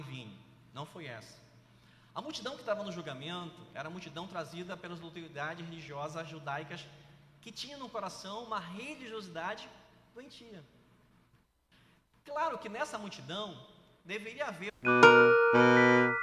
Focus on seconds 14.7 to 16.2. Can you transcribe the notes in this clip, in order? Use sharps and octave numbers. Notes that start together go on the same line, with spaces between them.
B2 D6 F#6 D#7
A#4 F6 F#6
B2
B6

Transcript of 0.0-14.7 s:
vinho. Não foi essa. A multidão que estava no julgamento era a multidão trazida pelas autoridades religiosas judaicas que tinha no coração uma religiosidade doentia. Claro que nessa multidão deveria haver